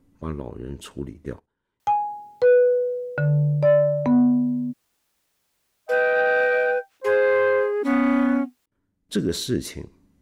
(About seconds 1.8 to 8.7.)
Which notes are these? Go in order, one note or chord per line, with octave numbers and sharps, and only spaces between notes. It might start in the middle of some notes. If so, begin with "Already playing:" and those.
G#5
B4
D3
D5
B3
B4 D#5 G5
G#4 C5
B3 C#4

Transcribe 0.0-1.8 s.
把老人处理掉。